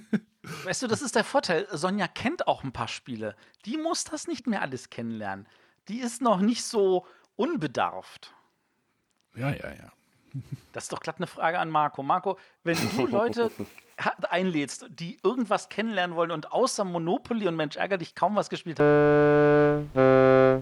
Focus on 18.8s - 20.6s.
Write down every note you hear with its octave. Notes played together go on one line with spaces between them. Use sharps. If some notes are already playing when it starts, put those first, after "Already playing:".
Already playing: D3
C3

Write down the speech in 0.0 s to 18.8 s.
Weißt du, das ist der Vorteil. Sonja kennt auch ein paar Spiele. Die muss das nicht mehr alles kennenlernen. Die ist noch nicht so unbedarft. ja, ja, ja. Das ist doch glatt eine Frage an Marco. Marco, wenn du Leute einlädst, die irgendwas kennenlernen wollen und außer Monopoly und Mensch ärger dich kaum was gespielt